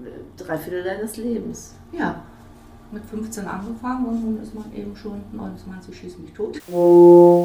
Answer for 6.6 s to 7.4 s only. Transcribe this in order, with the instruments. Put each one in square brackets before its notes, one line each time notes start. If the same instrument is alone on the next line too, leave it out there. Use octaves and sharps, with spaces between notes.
[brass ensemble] F3